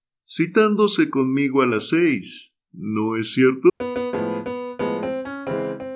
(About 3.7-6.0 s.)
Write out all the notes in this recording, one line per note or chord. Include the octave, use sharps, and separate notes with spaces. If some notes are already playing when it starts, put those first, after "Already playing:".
B3
B3
A2 F3 G#3 B3
B3
A2 F3 G#3 B3
C4
C#4
C#3 E3 G#3 C4
C4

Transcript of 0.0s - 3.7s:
citándose conmigo a las seis, ¿no es cierto?